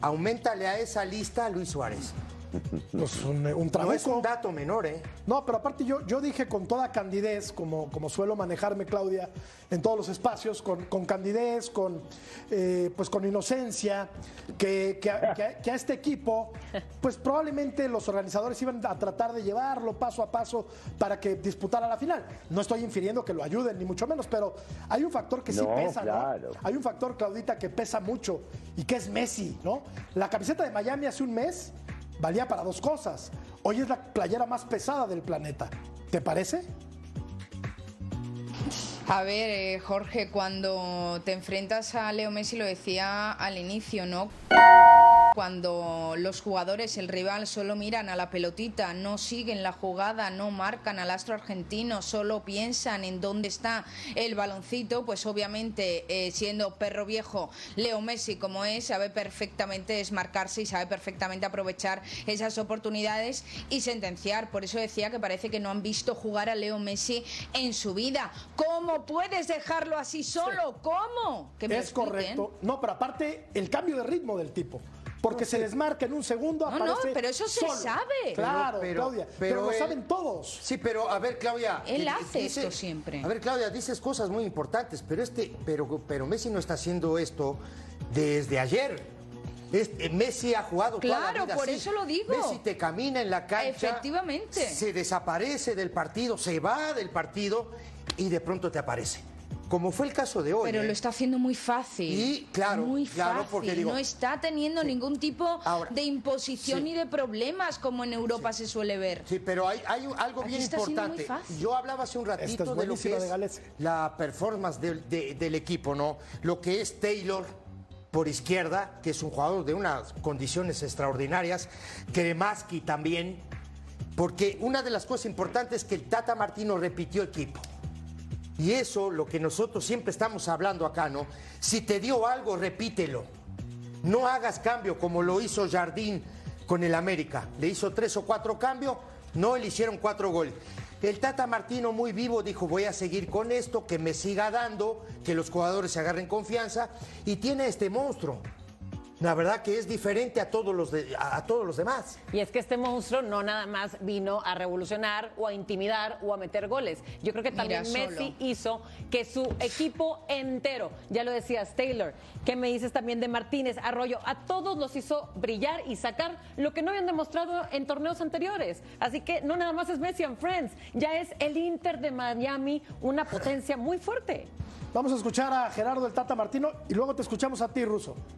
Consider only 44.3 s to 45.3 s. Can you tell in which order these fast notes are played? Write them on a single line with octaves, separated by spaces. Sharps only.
F#5 F5 A#5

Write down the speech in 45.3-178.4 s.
Cuando los jugadores, el rival, solo miran a la pelotita, no siguen la jugada, no marcan al astro argentino, solo piensan en dónde está el baloncito, pues obviamente, eh, siendo perro viejo, Leo Messi como es, sabe perfectamente desmarcarse y sabe perfectamente aprovechar esas oportunidades y sentenciar. Por eso decía que parece que no han visto jugar a Leo Messi en su vida. ¿Cómo puedes dejarlo así solo? ¿Cómo? Que me es expliquen. correcto. No, pero aparte, el cambio de ritmo del tipo. Porque se desmarca en un segundo, No, no, aparece pero eso se solo. sabe. Claro, Pero- pero- Claudia. Pero, pero lo él- saben todos. Sí, pero a ver, Claudia. Él eh, hace esto siempre. A ver, Claudia, dices cosas muy importantes, pero este, pero, pero Messi no está haciendo esto desde ayer. Este, Messi ha jugado toda la Claro, vida por así. eso lo digo. Messi te camina en la cancha. Efectivamente. Se desaparece del partido, se va del partido y de pronto te aparece. Como fue el caso de hoy. Pero ¿eh? lo está haciendo muy fácil. Y, claro, muy claro, fácil. porque digo- no está teniendo ningún tipo Ahora, de imposición sí. ni de problemas como en Europa se suele ver. Sí, pero hay, algo Aquí bien importante. Yo hablaba hace un ratito es de lo que es la performance del, de- del equipo, ¿no? Lo que es Taylor por izquierda, que es un jugador de unas condiciones extraordinarias, Kremaski también, porque una de las cosas importantes es que el Tata Martino repitió equipo. Y eso, lo que nosotros siempre estamos hablando acá, ¿no? Si te dio algo, repítelo. No hagas cambio como lo hizo Jardín con el América. Le hizo tres o cuatro cambios, no le hicieron cuatro goles. El Tata Martino muy vivo dijo, voy a seguir con esto, que me siga dando, que los jugadores se agarren confianza y tiene este monstruo. La verdad que es diferente a todos los, de- a, a todos los demás. Y es que este monstruo no nada más vino a revolucionar o a intimidar o a meter goles. Yo creo que Mira, también Messi solo. hizo que su equipo entero, ya lo decías Taylor, que me dices también de Martínez, Arroyo, a todos los hizo brillar y sacar lo que no habían demostrado en torneos anteriores. Así que no nada más es Messi and Friends, ya es el Inter de Miami, una potencia muy fuerte. Vamos a escuchar a Gerardo el Tata Martino y luego te escuchamos a ti, Ruso.